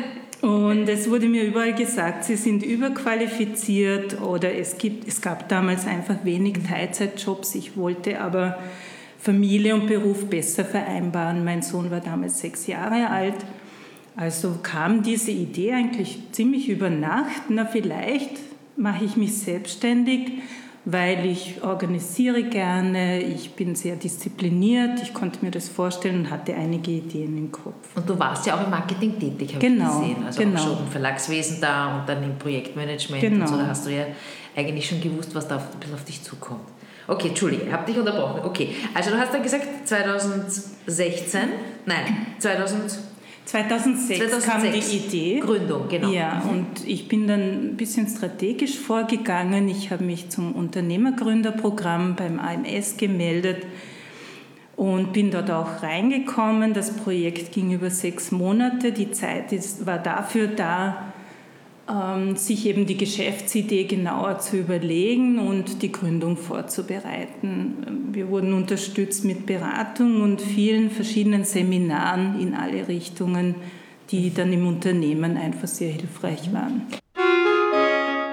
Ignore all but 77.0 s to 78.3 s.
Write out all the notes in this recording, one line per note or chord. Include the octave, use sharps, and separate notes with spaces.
F4 F#4
G#4
C#4 D#5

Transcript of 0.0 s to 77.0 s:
Und es wurde mir überall gesagt, sie sind überqualifiziert oder es, gibt, es gab damals einfach wenig Teilzeitjobs. Ich wollte aber Familie und Beruf besser vereinbaren. Mein Sohn war damals sechs Jahre alt. Also kam diese Idee eigentlich ziemlich über Nacht. Na, vielleicht mache ich mich selbstständig, weil ich organisiere gerne, ich bin sehr diszipliniert, ich konnte mir das vorstellen und hatte einige Ideen im Kopf. Und du warst ja auch im Marketing tätig, habe genau, ich gesehen. Also genau. auch schon im Verlagswesen da und dann im Projektmanagement genau. und so. Da hast du ja eigentlich schon gewusst, was da ein bisschen auf dich zukommt. Okay, Entschuldige, ich habe dich unterbrochen. Okay, also du hast dann gesagt 2016, nein, 2000 2006, 2006, kam die Idee. Gründung, genau. Ja, mhm. und ich bin dann ein bisschen strategisch vorgegangen. Ich habe mich zum Unternehmergründerprogramm beim AMS gemeldet und bin dort auch reingekommen. Das Projekt ging über sechs Monate. Die Zeit ist, war dafür da, sich eben die Geschäftsidee genauer zu überlegen und die Gründung vorzubereiten. Wir wurden unterstützt mit Beratung und vielen verschiedenen Seminaren in alle Richtungen, die dann im Unternehmen einfach sehr hilfreich waren.